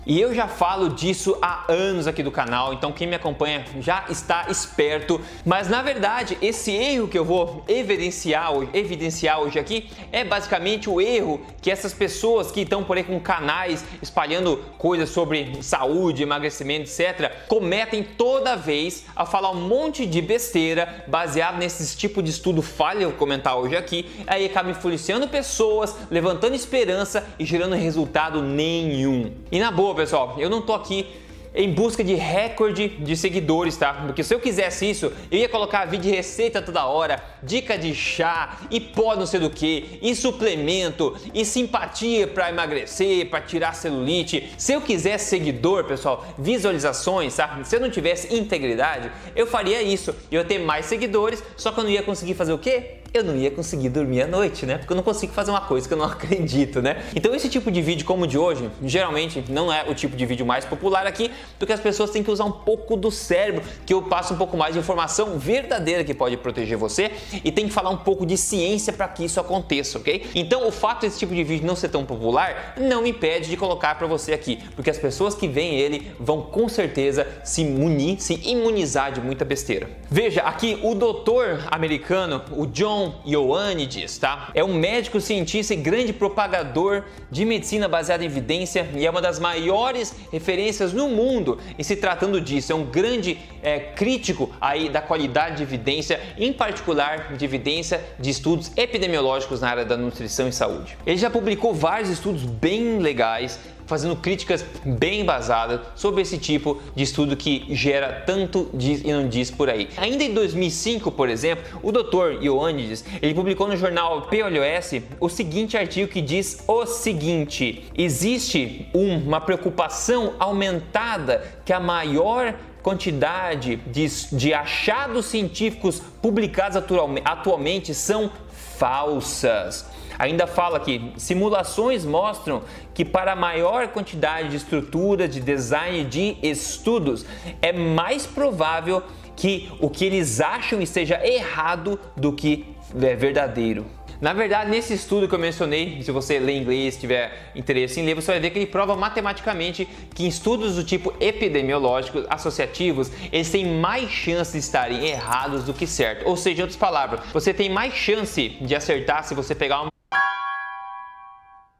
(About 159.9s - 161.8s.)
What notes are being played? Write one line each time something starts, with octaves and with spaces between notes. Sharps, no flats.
G5 B5 C#6 F6 G6 G#6